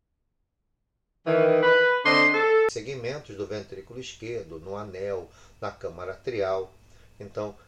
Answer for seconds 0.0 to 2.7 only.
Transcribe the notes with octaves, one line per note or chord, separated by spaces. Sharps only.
D#3 E3
B4
D3 C4 D4 D#5 C6
A4